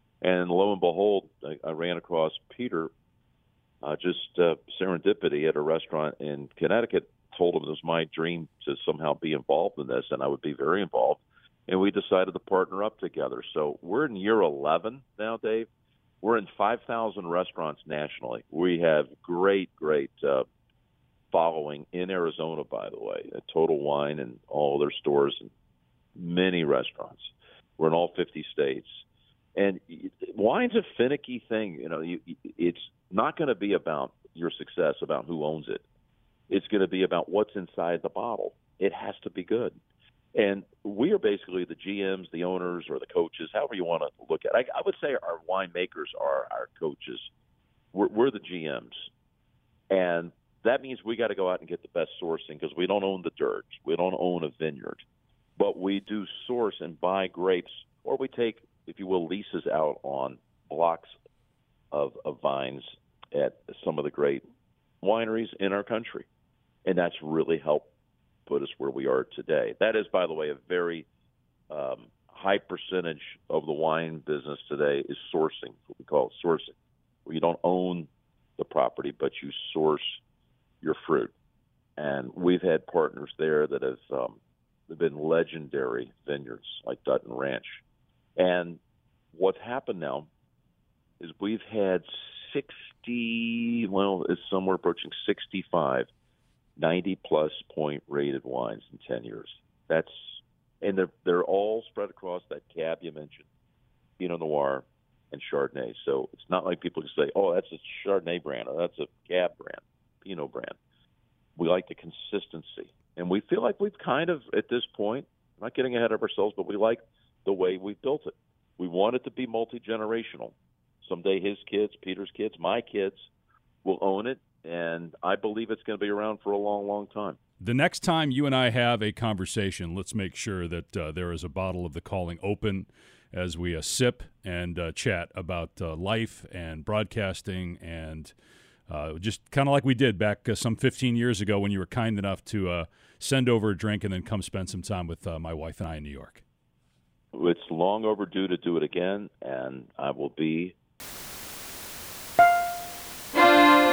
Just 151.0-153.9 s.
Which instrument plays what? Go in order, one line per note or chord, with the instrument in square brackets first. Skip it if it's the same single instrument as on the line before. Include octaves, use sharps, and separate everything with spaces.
[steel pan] F5
[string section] D4 F4 C5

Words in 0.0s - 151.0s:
And lo and behold, I, I ran across Peter, uh, just uh, serendipity at a restaurant in Connecticut. Told him it was my dream to somehow be involved in this, and I would be very involved and we decided to partner up together. So we're in year 11 now, Dave. We're in 5,000 restaurants nationally. We have great, great uh, following in Arizona, by the way, at Total Wine and all their stores and many restaurants. We're in all 50 states. And wine's a finicky thing. You know, you, it's not going to be about your success, about who owns it. It's going to be about what's inside the bottle. It has to be good. And we are basically the GMs, the owners, or the coaches, however you want to look at it. I, I would say our winemakers are our coaches. We're, we're the GMs. And that means we got to go out and get the best sourcing because we don't own the dirt. We don't own a vineyard. But we do source and buy grapes, or we take, if you will, leases out on blocks of, of vines at some of the great wineries in our country. And that's really helped put us where we are today. That is, by the way, a very um, high percentage of the wine business today is sourcing, what we call sourcing. where you don't own the property, but you source your fruit. And we've had partners there that have um, been legendary vineyards like Dutton Ranch. And what's happened now is we've had 60, well, it's somewhere approaching 65 90 plus point rated wines in 10 years. That's and they're they're all spread across that cab you mentioned, Pinot Noir and Chardonnay. So it's not like people can say, "Oh, that's a Chardonnay brand or that's a cab brand, Pinot brand." We like the consistency, and we feel like we've kind of at this point, not getting ahead of ourselves, but we like the way we've built it. We want it to be multi generational. Someday his kids, Peter's kids, my kids will own it, and I believe it's going to be around for a long, long time. The next time you and I have a conversation, let's make sure that uh, there is a bottle of the calling open as we uh, sip and uh, chat about uh, life and broadcasting and uh, just kind of like we did back uh, some 15 years ago when you were kind enough to send over a drink and then come spend some time with my wife and I in New York. It's long overdue to do it again, and I will be